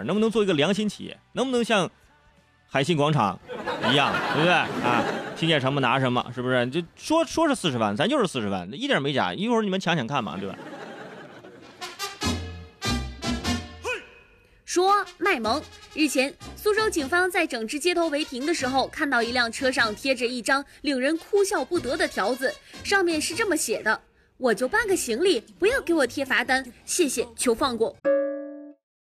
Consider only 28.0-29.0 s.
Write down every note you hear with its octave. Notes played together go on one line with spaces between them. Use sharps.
D4 C#5 E5